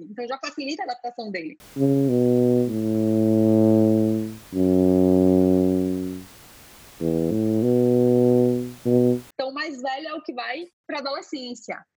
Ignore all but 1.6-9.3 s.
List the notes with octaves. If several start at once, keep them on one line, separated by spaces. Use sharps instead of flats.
C#3
B2
A2
F#2
E2
A2
B2
B2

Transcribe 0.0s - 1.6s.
Então, já facilita a adaptação dele.